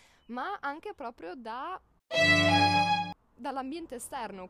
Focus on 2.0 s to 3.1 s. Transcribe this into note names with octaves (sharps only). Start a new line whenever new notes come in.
G2 D3 F3 E5
G#5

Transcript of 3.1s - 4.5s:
dall'ambiente esterno.